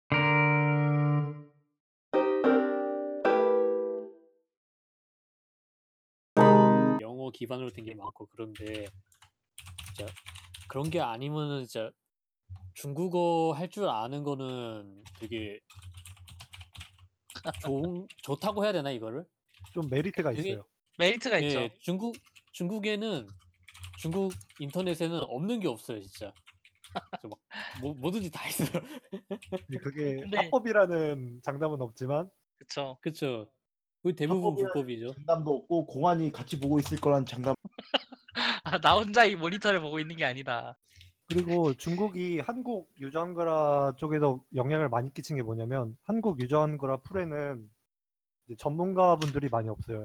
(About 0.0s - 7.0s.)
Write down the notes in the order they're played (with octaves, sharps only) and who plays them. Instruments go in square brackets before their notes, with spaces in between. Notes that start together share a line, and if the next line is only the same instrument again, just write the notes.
[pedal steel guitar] D3 A#4
[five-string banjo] D#4 G4 C5
C4 D4 G4 A#4
A3 E4 G4 A#4 B4
[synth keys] C3 D#3 G#3 [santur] D#4 A5 B5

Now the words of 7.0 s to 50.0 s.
영어 기반으로 된 게 많고 그런데 진짜 그런 게 아니면은 진짜 중국어 할 줄 아는 거는 되게 좋은 좋다고 해야 되나 이거를? 좀 메리트가 되게- 있어요. 메리트가 있죠. 예, 중국 중국에는 중국 인터넷에는 없는 게 없어요 진짜. 막, 뭐, 뭐든지 다 있어요. 근데 그게 근데- 합법이라는 장담은 없지만 그쵸. 그쵸? 거의 대부분 불법이죠. 장담도 없고 공안이 같이 보고 있을 거란 장담. 아, 나 혼자 이 모니터를 보고 있는 게 아니다. 그리고 중국이 한국 유저 한글화 쪽에서 영향을 많이 끼친 게 뭐냐면 한국 유저 한글화 풀에는 전문가분들이 많이 없어요.